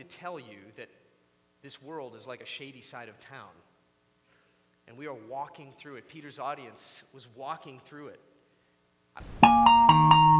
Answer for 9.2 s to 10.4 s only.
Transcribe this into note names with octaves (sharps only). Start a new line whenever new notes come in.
A#3 G#5
A#5
D#3 A#5
A#5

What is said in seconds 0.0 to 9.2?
tell you that this world is like a shady side of town. And we are walking through it. Peter's audience was walking through it. I